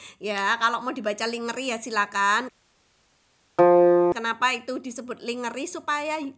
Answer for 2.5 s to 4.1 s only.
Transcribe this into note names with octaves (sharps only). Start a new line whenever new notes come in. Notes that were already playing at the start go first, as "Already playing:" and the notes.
F3